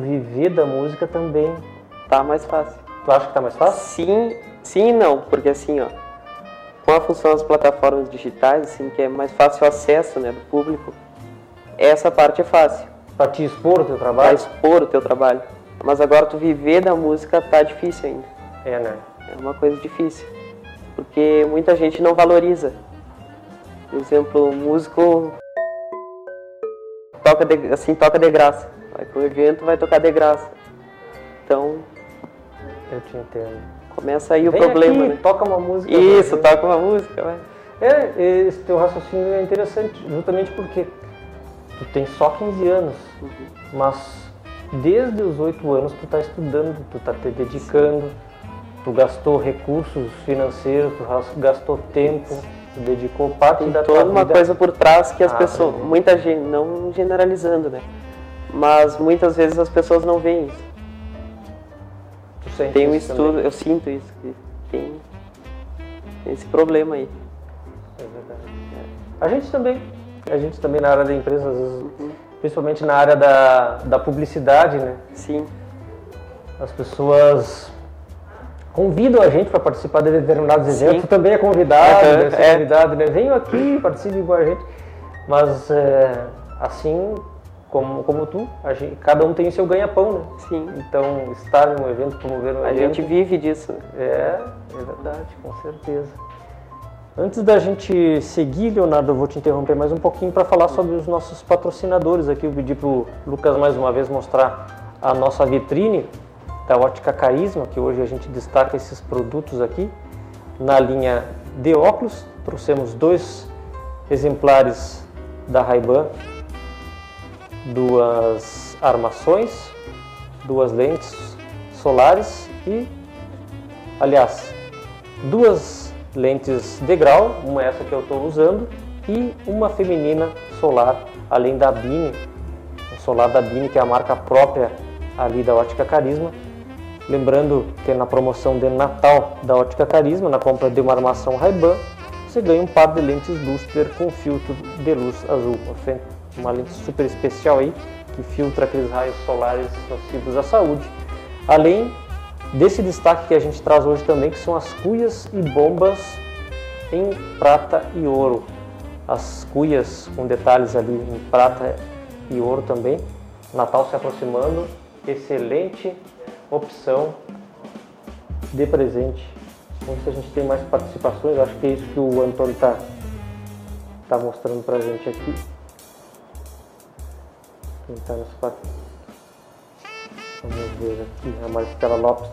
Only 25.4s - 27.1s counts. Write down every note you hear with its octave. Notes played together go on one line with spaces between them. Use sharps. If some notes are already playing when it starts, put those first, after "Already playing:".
Already playing: C#5
F#4 E5
F#4
C#5
A4